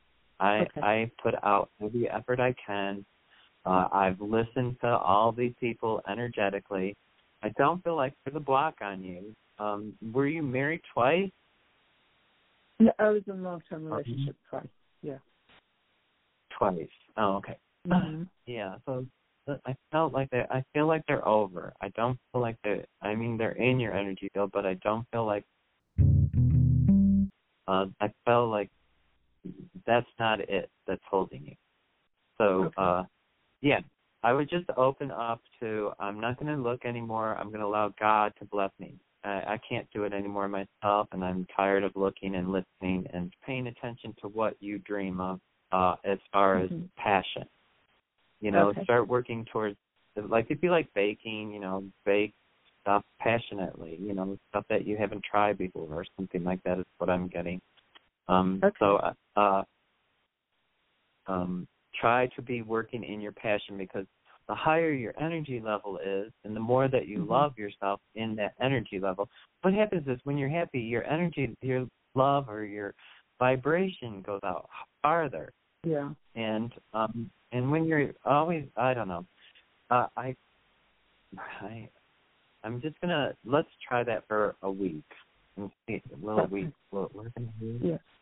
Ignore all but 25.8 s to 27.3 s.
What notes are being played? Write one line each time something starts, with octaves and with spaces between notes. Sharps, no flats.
E2 G#2 C#3
E1 B2
D#2 B2
F1 G3